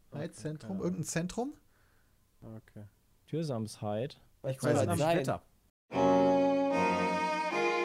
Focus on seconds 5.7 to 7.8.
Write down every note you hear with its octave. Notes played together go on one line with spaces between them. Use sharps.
F2 C3 F#3 A#3 C#4
F#2 F3 A#3 D#4
D#3 G#3 F4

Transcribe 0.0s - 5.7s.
Heidzentrum? keine Irgendein Zentrum? das? Okay. Dürsamsheit. was weiß das nicht. Wetter.